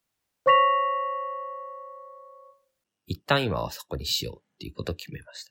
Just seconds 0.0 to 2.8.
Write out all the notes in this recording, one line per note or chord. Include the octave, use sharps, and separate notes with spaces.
C5 C#5 C#6 A#6 B6 F7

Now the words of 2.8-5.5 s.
一旦今はそこにしようっていうことを決めました。